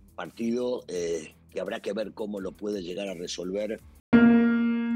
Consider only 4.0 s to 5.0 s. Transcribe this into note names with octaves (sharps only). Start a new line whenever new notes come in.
A#3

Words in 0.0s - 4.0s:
partido eh, que habrá que ver cómo lo puede llegar a resolver